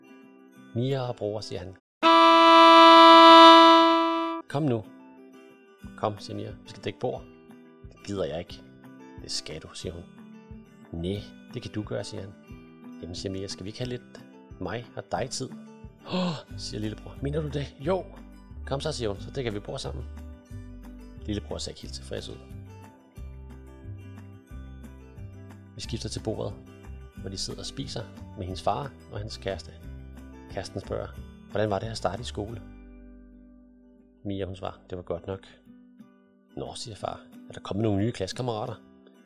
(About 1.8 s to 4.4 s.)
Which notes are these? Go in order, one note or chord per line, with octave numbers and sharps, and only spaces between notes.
E4 D6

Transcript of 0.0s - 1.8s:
Mia og bror, siger han.